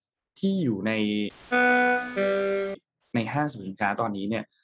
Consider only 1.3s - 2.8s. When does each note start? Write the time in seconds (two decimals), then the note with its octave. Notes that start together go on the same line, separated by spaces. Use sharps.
1.52 B3
2.17 G3